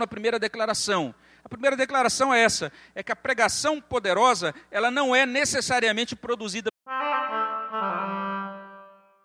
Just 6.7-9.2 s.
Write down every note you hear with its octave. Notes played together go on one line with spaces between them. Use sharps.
C4
D4
C4
A3
A3
G3
F3
G3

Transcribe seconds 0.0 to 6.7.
na primeira declaração. A primeira declaração é essa: é que a pregação poderosa, ela não é necessariamente produzida